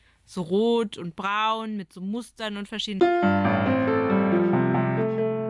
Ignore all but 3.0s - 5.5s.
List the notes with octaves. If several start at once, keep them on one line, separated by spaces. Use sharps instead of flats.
F4
G2
A1
C4
A4
G3
F3
C3
C3
A3
A3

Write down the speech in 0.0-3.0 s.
So rot und braun mit so Mustern und verschiedenen.